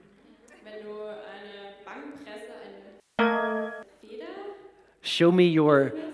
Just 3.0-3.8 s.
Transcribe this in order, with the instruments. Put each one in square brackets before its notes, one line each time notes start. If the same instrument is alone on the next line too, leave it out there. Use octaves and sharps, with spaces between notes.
[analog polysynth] A3 D#5 G#6 [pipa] A#3